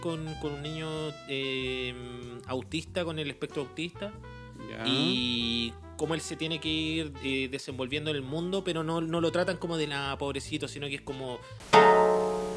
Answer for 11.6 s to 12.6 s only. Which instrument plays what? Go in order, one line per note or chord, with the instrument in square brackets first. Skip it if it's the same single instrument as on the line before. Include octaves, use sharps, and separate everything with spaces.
[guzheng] F#3 A3 D#4 F4 G#4 A4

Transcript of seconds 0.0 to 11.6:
Con, con un niño eh, autista, con el espectro autista. Y cómo él se tiene que ir eh, desenvolviendo en el mundo, pero no, no lo tratan como de la pobrecito, sino que es como